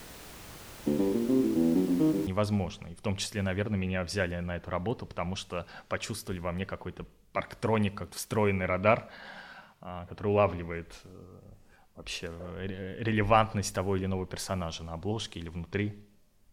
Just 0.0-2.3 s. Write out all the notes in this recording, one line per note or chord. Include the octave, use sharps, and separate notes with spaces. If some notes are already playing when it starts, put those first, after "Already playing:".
D2
G2
A#2
C3
A2
E2
F#2
F2
D#3
G2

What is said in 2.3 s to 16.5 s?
невозможно. И в том числе, наверное, меня взяли на эту работу, потому что почувствовали во мне какой-то парктроник, как встроенный радар, который улавливает э, вообще э, релевантность того или иного персонажа на обложке или внутри.